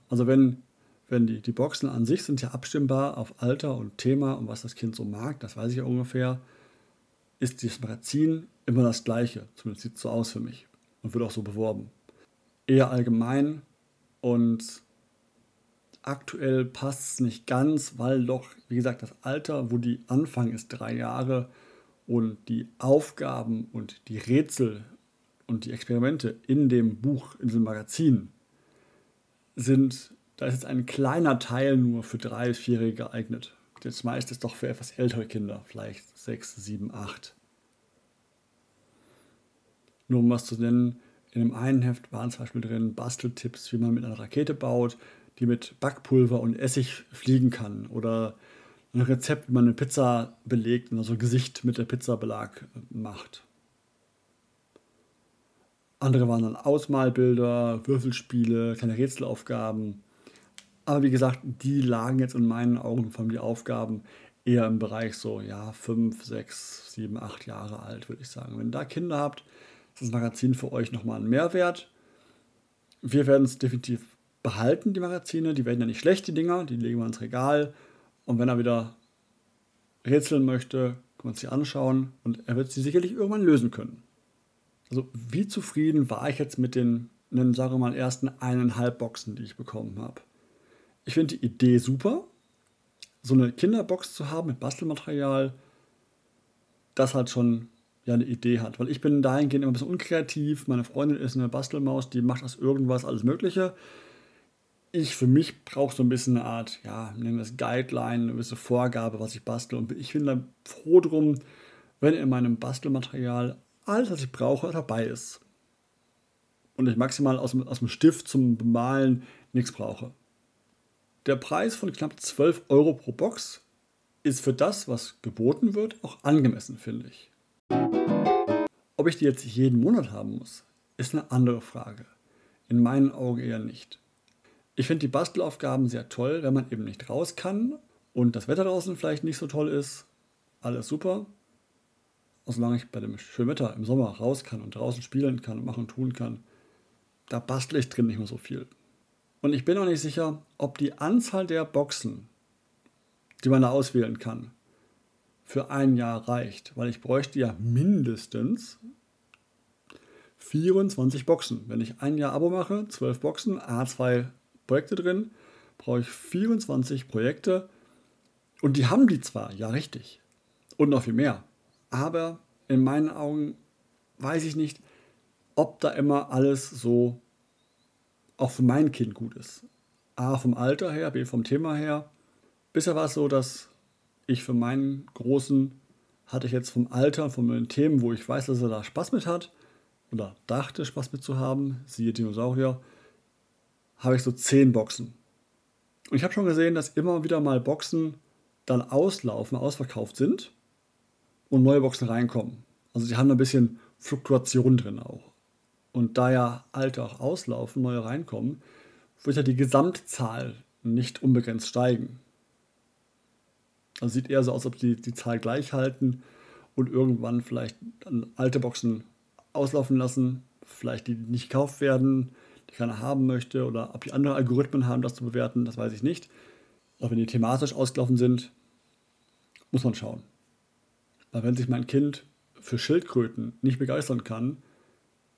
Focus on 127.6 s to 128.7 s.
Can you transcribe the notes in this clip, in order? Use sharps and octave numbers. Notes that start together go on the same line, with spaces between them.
B2 E3 C#4 D#4 F#4
B3 E4 F#4 G4
D#3 F3 G#3 B3 D4
F4 G4 G#4 C5 F5 F#5
D#4 E4 G#4 D5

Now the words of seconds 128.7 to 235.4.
Ob ich die jetzt jeden Monat haben muss, ist eine andere Frage. In meinen Augen eher nicht. Ich finde die Bastelaufgaben sehr toll, wenn man eben nicht raus kann und das Wetter draußen vielleicht nicht so toll ist. Alles super. Solange ich bei dem schönen Wetter im Sommer raus kann und draußen spielen kann und machen und tun kann, da bastle ich drin nicht mehr so viel. Und ich bin auch nicht sicher, ob die Anzahl der Boxen, die man da auswählen kann, für ein Jahr reicht, weil ich bräuchte ja mindestens 24 Boxen. Wenn ich ein Jahr Abo mache, 12 Boxen, A2 Projekte drin, brauche ich 24 Projekte. Und die haben die zwar, ja richtig, und noch viel mehr, aber in meinen Augen weiß ich nicht, ob da immer alles so auch für mein Kind gut ist. A vom Alter her, B vom Thema her. Bisher war es so, dass ich für meinen Großen hatte ich jetzt vom Alter, von den Themen, wo ich weiß, dass er da Spaß mit hat oder dachte, Spaß mit zu haben, siehe Dinosaurier, habe ich so zehn Boxen. Und ich habe schon gesehen, dass immer wieder mal Boxen dann auslaufen, ausverkauft sind. und neue Boxen reinkommen. Also sie haben ein bisschen Fluktuation drin auch. Und da ja alte auch auslaufen, neue reinkommen, wird ja die Gesamtzahl nicht unbegrenzt steigen. Also sieht eher so aus, ob sie die Zahl gleich halten und irgendwann vielleicht alte Boxen auslaufen lassen, vielleicht die nicht gekauft werden, die keiner haben möchte oder ob die andere Algorithmen haben, das zu bewerten, das weiß ich nicht. Aber wenn die thematisch ausgelaufen sind, muss man schauen. Weil wenn sich mein Kind für Schildkröten nicht begeistern kann,